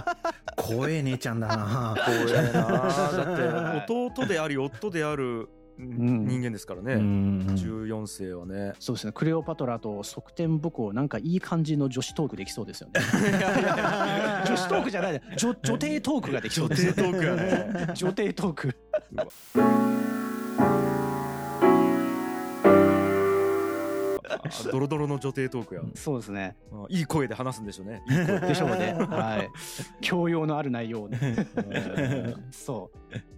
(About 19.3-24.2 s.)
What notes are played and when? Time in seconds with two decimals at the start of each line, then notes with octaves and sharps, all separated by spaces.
19.55 B2 A3 C#4
20.58 E2 C#3 G3
21.62 B2 F#3 C#4 E4
22.64 G2 E3 G3 D4